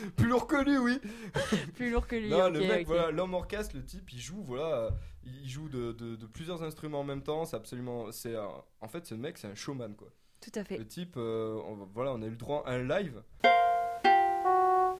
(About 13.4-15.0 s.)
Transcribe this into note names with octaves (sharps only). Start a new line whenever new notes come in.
A#4 C5 F5
F4 G4
F#4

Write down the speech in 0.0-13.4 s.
Plus lourd que lui, oui. Plus lourd que lui. Non, le mec, voilà, l'homme orchestre, le type, il joue, voilà, euh, il joue de, de- de plusieurs instruments en même temps. C'est absolument, c'est, un- en fait, ce mec, c'est un showman, quoi. Tout à fait. Le type, euh, on- voilà, on a eu le droit à un live